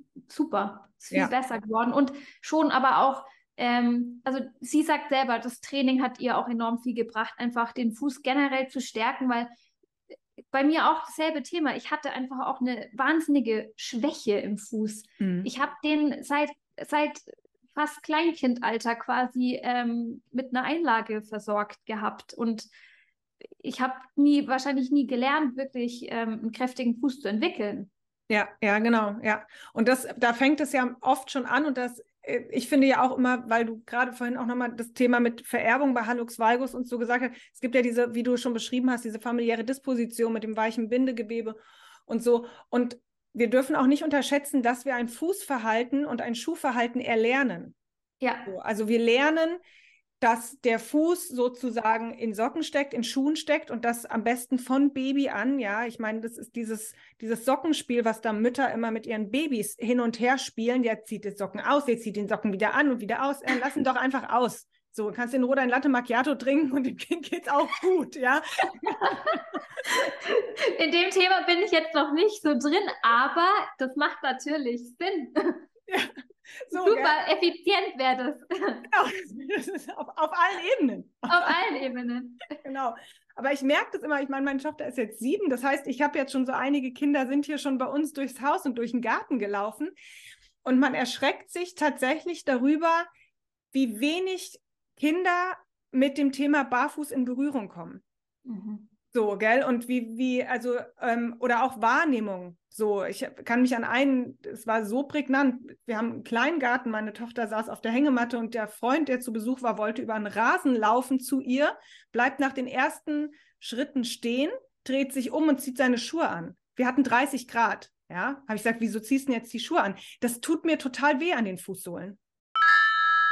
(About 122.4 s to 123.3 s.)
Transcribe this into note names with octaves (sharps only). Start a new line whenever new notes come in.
E6
G#6
A6